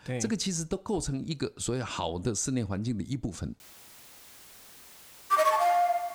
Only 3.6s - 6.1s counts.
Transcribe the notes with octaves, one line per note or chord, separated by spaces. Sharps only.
D6
D#5
C#6
A5
F5